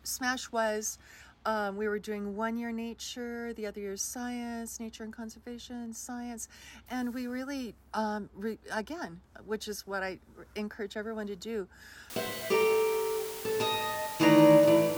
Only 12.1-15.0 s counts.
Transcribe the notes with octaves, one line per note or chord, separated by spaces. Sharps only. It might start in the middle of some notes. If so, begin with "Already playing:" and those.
C5 E5 F#5
G4 A4 G5 A#5
A4
D#5 A5
D#3 E3 A3 D5 F#5 A#5
E3 A3